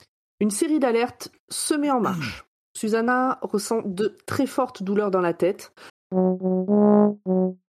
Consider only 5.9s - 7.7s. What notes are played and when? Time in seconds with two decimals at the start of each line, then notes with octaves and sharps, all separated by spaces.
6.12 F#3
6.41 F#3
6.68 G#3
7.26 F#3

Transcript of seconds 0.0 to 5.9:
Une série d'alertes se met en marche. Susanna ressent de très fortes douleurs dans la tête.